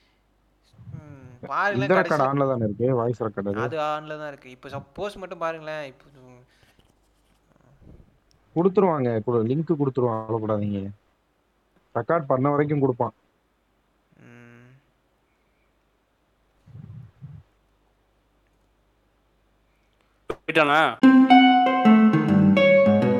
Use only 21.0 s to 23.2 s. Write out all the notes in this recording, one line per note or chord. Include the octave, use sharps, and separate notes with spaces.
C4
F#5
C5
A3
D#3
G2
C#5
G#2
B2